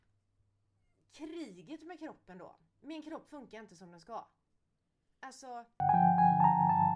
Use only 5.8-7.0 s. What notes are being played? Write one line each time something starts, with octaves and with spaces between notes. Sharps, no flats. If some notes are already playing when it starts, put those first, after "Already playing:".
Already playing: G2 D3 F#5 G5
G#5
F3 G5
G#5
D3
A5
A#5
G2 A5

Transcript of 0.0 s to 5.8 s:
kriget med kroppen då. Min kropp funkar inte som den ska. Alltså,